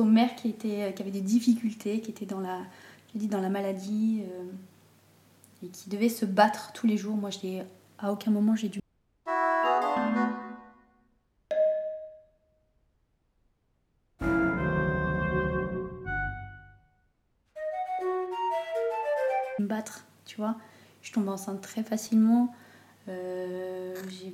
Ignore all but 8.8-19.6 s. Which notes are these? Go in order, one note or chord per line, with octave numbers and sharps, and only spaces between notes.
E4 F#4 E5
B3 F#4 G#4 F7
D4 F5 C6 C#6 C7
A3 B3
F#4 B4
D#5
F1 B1 C#3 C#4 E4 F5
D2 D#3 F#4 C5
G1 F#5
D#5
F#5
F#5
F#4
A#5
E5
A#4
A5
D5
C5
G5
C5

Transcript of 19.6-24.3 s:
me battre, tu vois. Je tombe enceinte très facilement. Euh,